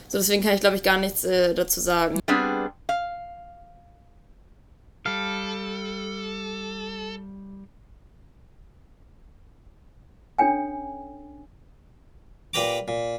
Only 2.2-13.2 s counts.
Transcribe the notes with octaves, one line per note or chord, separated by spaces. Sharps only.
G3 B3 C4 D4 G#4
F5
G3 A4 F5
C#4 D4 A4 C#5 G5 G#5
A#2 G4 B4 G5 A#5 D6
A#2